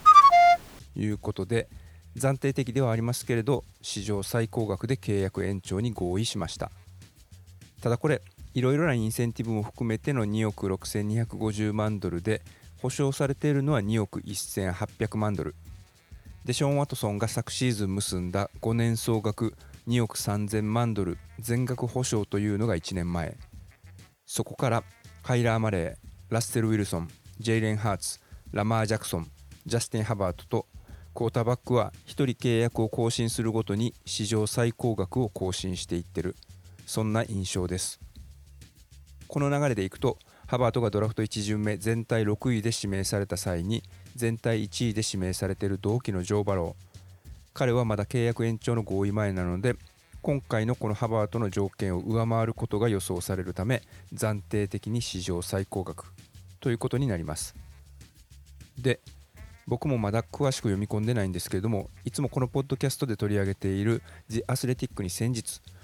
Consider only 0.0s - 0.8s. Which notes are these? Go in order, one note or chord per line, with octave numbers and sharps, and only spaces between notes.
D#6
D6
C#6
F5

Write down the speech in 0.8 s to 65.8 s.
いうことで暫定的ではありますけれど史上最高額で契約延長に合意しました。ただこれ いろいろなインセンティブも含めての2億6250万ドルで 保証されているのは2億1800万ドル。デショーン・ワトソンが昨シーズン結んだ5年総額 2億3000万ドル全額保証というのが1年前。そこからカイラー・マレーラッセル・ウィルソンジェイレン・ハーツラマー・ジャクソンジャスティン・ハバートと クォーターバックは1人契約を更新するごとに史上最高額を更新していってる。そんな印象です。この流れでいくと ハバートがドラフト1巡目全体6位で指名された際に 全体1位で指名されている同期のジョー・バロー。彼はまだ契約延長の合意前なので今回のこのハバートの条件を上回ることが予想されるため暫定的に史上最高額。ということになります。で 僕もまだ詳しく読み込んでないんですけれどもいつもこのポッドキャストで取り上げている The Athletic に先日